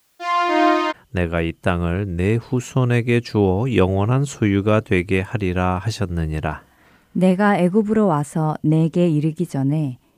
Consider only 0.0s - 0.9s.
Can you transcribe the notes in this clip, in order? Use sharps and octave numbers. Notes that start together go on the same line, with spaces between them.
F4
D#4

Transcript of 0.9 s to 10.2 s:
내가 이 땅을 내 후손에게 주어 영원한 소유가 되게 하리라 하셨느니라. 내가 애굽으로 와서 내게 이르기 전에